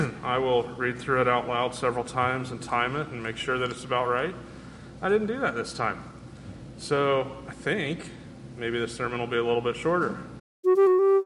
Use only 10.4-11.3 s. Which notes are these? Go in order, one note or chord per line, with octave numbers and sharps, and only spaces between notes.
F#4
G4
F#4
G4